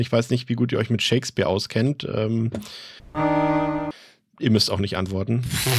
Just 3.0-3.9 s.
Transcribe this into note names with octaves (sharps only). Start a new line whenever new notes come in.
D#3 D4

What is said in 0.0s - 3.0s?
Ich weiß nicht, wie gut ihr euch mit Shakespeare auskennt. Ähm,